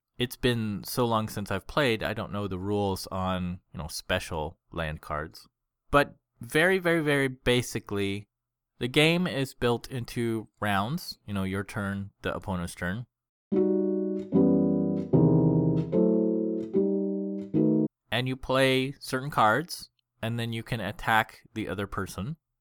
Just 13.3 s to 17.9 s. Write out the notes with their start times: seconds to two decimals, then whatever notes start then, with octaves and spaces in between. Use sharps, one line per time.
13.52 G3 D#4 F#4
14.32 F#2 E3 G3 B3
15.13 E2 C3 D#3
15.92 F#3 A3 E4 A4 C5
16.73 G3 D#4 G4
17.54 D#3 A3 D#4 F#4 B4